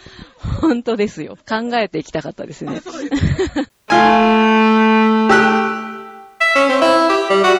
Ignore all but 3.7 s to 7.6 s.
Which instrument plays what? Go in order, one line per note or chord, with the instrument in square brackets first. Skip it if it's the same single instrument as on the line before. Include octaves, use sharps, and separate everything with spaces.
[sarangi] A3 [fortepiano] F4 G#5
[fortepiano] G4 E6 F#6
[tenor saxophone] E5
C#4
C4
E4
G4
G3
F#4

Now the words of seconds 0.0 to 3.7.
本当ですよ。考えていきたかったですね。